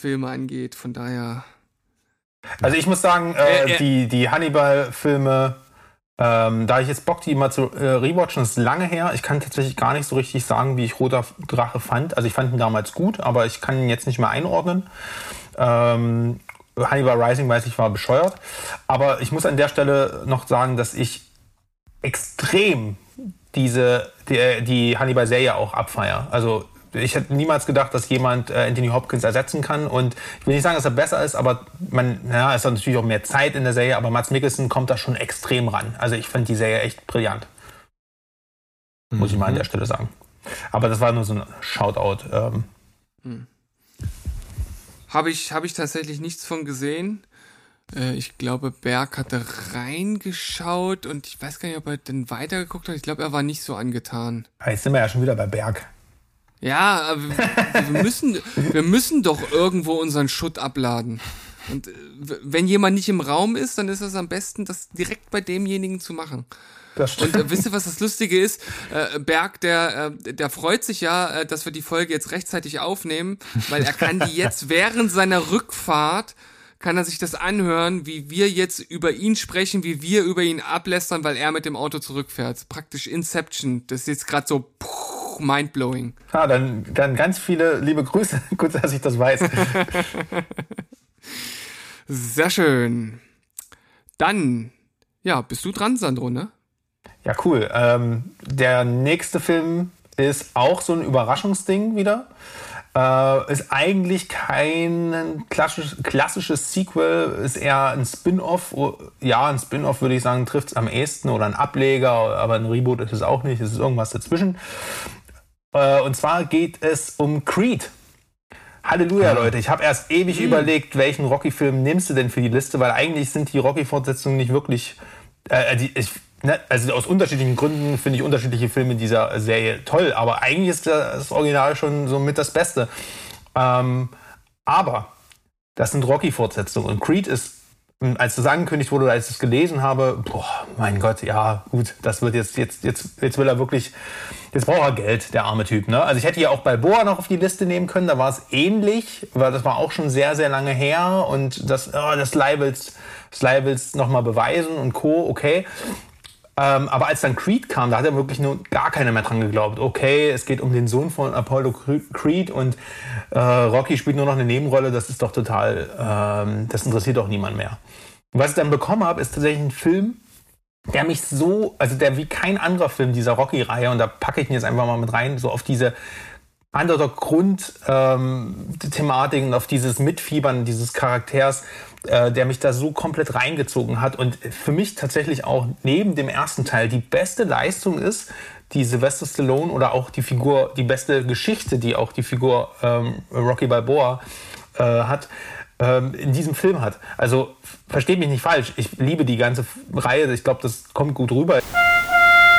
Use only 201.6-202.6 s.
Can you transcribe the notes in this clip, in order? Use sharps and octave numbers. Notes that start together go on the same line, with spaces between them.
F5
F5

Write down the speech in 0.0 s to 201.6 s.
Filme angeht. Von daher. Also ich muss sagen, äh, äh, die, die Hannibal-Filme, ähm, da ich jetzt Bock, die mal zu äh, rewatchen, ist lange her. Ich kann tatsächlich gar nicht so richtig sagen, wie ich Roter Drache fand. Also ich fand ihn damals gut, aber ich kann ihn jetzt nicht mehr einordnen. Ähm, Hannibal Rising, weiß ich, war bescheuert. Aber ich muss an der Stelle noch sagen, dass ich extrem diese, die, die Hannibal-Serie auch abfeier. Also ich hätte niemals gedacht, dass jemand äh, Anthony Hopkins ersetzen kann. Und ich will nicht sagen, dass er besser ist, aber man, ja, es hat natürlich auch mehr Zeit in der Serie, aber Mats Mikkelsen kommt da schon extrem ran. Also ich fand die Serie echt brillant. Mhm. Muss ich mal an der Stelle sagen. Aber das war nur so ein Shoutout. Ähm. Mhm. Habe ich, hab ich tatsächlich nichts von gesehen. Äh, ich glaube, Berg hatte reingeschaut und ich weiß gar nicht, ob er dann weitergeguckt hat. Ich glaube, er war nicht so angetan. Jetzt sind wir ja schon wieder bei Berg. Ja, wir müssen, wir müssen doch irgendwo unseren Schutt abladen. Und äh, wenn jemand nicht im Raum ist, dann ist es am besten, das direkt bei demjenigen zu machen. Das stimmt. Und äh, wisst ihr, was das Lustige ist? Äh, Berg, der, äh, der freut sich ja, äh, dass wir die Folge jetzt rechtzeitig aufnehmen, weil er kann die jetzt während seiner Rückfahrt kann er sich das anhören, wie wir jetzt über ihn sprechen, wie wir über ihn ablästern, weil er mit dem Auto zurückfährt. Praktisch Inception. Das ist jetzt gerade so puh, mindblowing. Ah, dann, dann ganz viele liebe Grüße. Gut, dass ich das weiß. Sehr schön. Dann, ja, bist du dran, Sandro, ne? Ja, cool. Ähm, der nächste Film ist auch so ein Überraschungsding wieder. Äh, ist eigentlich kein klassisch, klassisches Sequel, ist eher ein Spin-off. Ja, ein Spin-off würde ich sagen, trifft es am ehesten oder ein Ableger, aber ein Reboot ist es auch nicht, es ist irgendwas dazwischen. Äh, und zwar geht es um Creed. Halleluja, ja. Leute. Ich habe erst ewig mhm. überlegt, welchen Rocky-Film nimmst du denn für die Liste, weil eigentlich sind die Rocky-Fortsetzungen nicht wirklich. Äh, die, ich, ne, also aus unterschiedlichen Gründen finde ich unterschiedliche Filme dieser Serie toll, aber eigentlich ist das Original schon so mit das Beste. Ähm, aber das sind Rocky-Fortsetzungen und Creed ist als das angekündigt wurde oder als ich es gelesen habe, boah, mein Gott, ja, gut, das wird jetzt, jetzt, jetzt, jetzt will er wirklich, jetzt braucht er Geld, der arme Typ, ne? Also ich hätte ja auch Balboa noch auf die Liste nehmen können, da war es ähnlich, weil das war auch schon sehr, sehr lange her und das, oh, das Leibels, das Leibels nochmal beweisen und Co., okay. Ähm, aber als dann Creed kam, da hat er wirklich nur gar keiner mehr dran geglaubt. Okay, es geht um den Sohn von Apollo Creed und äh, Rocky spielt nur noch eine Nebenrolle. Das ist doch total, ähm, das interessiert doch niemand mehr. Was ich dann bekommen habe, ist tatsächlich ein Film, der mich so, also der wie kein anderer Film dieser Rocky-Reihe, und da packe ich ihn jetzt einfach mal mit rein, so auf diese anderer Grundthematik ähm, auf dieses Mitfiebern dieses Charakters, äh, der mich da so komplett reingezogen hat und für mich tatsächlich auch neben dem ersten Teil die beste Leistung ist, die Sylvester Stallone oder auch die Figur, die beste Geschichte, die auch die Figur ähm, Rocky Balboa äh, hat, ähm, in diesem Film hat. Also versteht mich nicht falsch, ich liebe die ganze Reihe, ich glaube, das kommt gut rüber